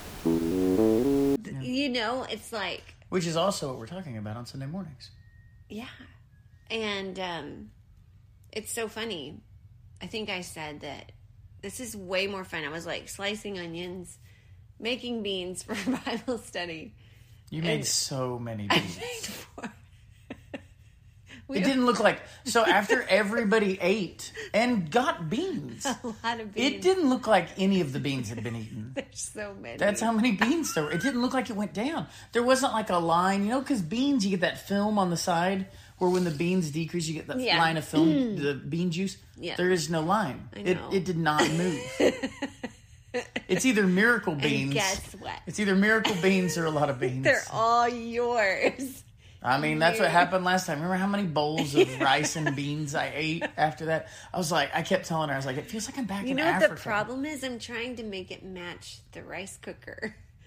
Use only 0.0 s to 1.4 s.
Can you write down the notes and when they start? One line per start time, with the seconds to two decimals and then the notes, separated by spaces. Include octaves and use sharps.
0.25 E2
0.40 E2
0.51 F#2
0.77 A2
0.99 B2
1.04 C#3